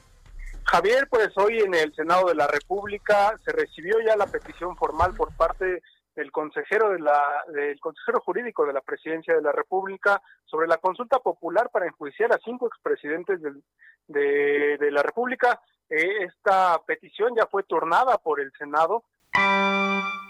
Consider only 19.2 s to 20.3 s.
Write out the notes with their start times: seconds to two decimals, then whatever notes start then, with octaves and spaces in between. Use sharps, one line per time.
19.35 G3 B5 D6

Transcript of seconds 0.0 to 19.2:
Javier, pues hoy en el Senado de la República se recibió ya la petición formal por parte del consejero de la del consejero jurídico de la Presidencia de la República sobre la consulta popular para enjuiciar a cinco expresidentes de, de la República. Eh, esta petición ya fue turnada por el Senado